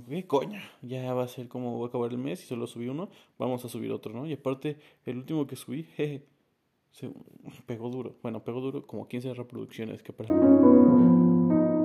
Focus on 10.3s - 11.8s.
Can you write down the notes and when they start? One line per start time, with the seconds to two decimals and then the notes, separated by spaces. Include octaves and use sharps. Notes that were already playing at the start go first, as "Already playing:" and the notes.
Already playing: F#2 D#4 F4
10.42 C#4
10.63 B3
10.85 G#2 F3
11.50 D#4